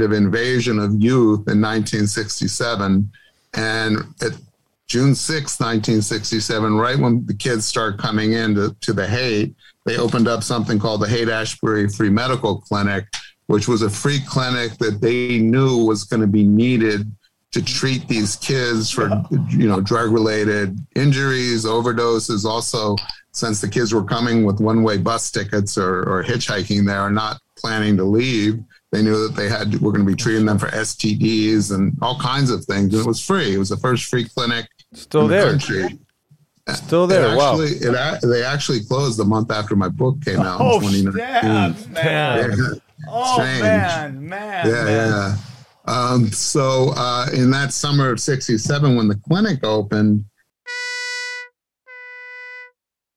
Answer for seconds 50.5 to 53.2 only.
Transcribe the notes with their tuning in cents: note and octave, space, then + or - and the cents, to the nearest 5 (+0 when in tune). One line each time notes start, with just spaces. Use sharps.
B4 +0
B4 +10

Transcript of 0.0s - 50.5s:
of invasion of youth in 1967 and at june 6 1967 right when the kids start coming in to, to the haight they opened up something called the haight ashbury free medical clinic which was a free clinic that they knew was going to be needed to treat these kids for you know drug related injuries overdoses. Also since the kids were coming with one way bus tickets or, or hitchhiking there and not planning to leave they knew that they had were going to be treating them for stds and all kinds of things and it was free it was the first free clinic Still in the there. country. Still It there. Wow. it, they actually closed the month after my book came out Oh, in 2019 snap, man. Yeah. Oh Strange. man, man, yeah, man. yeah. Um, so uh, in that summer of '67, when the clinic opened,